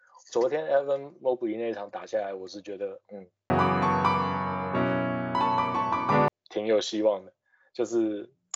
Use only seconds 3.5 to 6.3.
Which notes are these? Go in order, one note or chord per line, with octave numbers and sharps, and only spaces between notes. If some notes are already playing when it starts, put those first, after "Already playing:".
Already playing: F#2 C#3 E3 B3 F#4 C#5 E5
B5 D6
A5 C#6
B5 D6
B2 F#3 C#4 E4
B5
A5 C#6
B5 D6
A5 C#6
B5 D6
D3 G#3 B3 D4 F#4 B5 D6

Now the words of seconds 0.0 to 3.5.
昨天 Evan Mobley 那一场打下来，我是觉得嗯